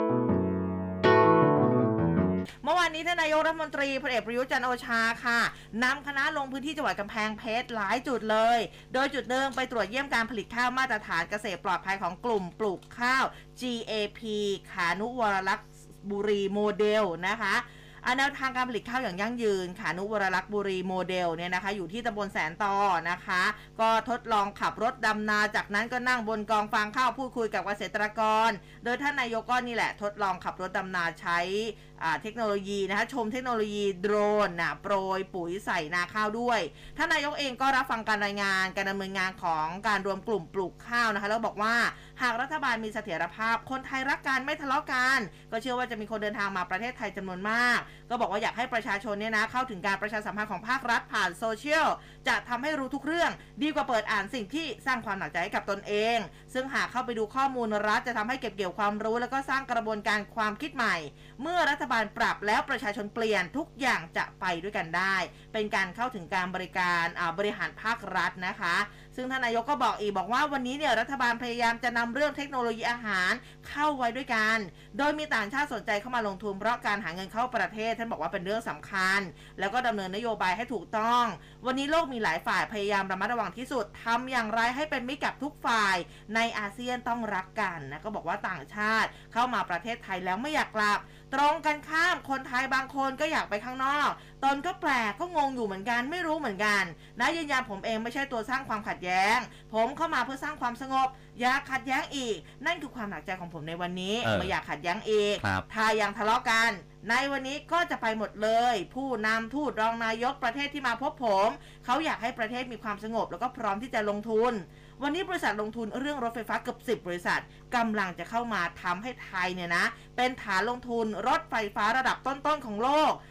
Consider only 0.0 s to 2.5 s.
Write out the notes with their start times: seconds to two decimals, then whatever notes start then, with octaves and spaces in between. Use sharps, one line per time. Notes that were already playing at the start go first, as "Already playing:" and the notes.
Already playing: A3 E4 B4
0.09 B2
0.29 F#2
1.04 A2 A3 F#4 B4
1.23 E3
1.42 D3
1.56 A2
1.60 B2
1.71 B2
1.79 A2
1.98 E2
2.17 F#2